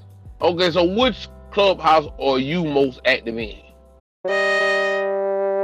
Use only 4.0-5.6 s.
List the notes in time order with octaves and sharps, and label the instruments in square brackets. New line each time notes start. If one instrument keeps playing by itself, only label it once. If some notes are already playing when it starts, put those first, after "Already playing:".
[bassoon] F#3
[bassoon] G3 [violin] D#5
[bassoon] G3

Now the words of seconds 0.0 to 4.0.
Okay, so which clubhouse are you most active in?